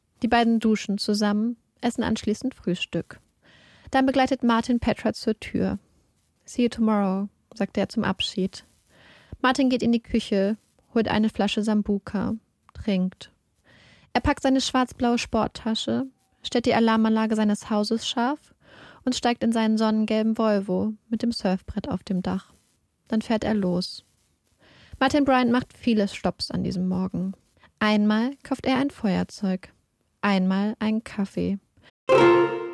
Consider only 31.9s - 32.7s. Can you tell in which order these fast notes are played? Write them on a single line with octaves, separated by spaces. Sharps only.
C5 G4 A4 A#4 F4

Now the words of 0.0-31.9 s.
Die beiden duschen zusammen, essen anschließend Frühstück. Dann begleitet Martin Petra zur Tür. See you tomorrow, sagt er zum Abschied. Martin geht in die Küche, holt eine Flasche Sambuka, trinkt. Er packt seine schwarz-blaue Sporttasche, stellt die Alarmanlage seines Hauses scharf und steigt in seinen sonnengelben Volvo mit dem Surfbrett auf dem Dach. Dann fährt er los. Martin Bryant macht viele Stops an diesem Morgen. Einmal kauft er ein Feuerzeug, einmal einen Kaffee,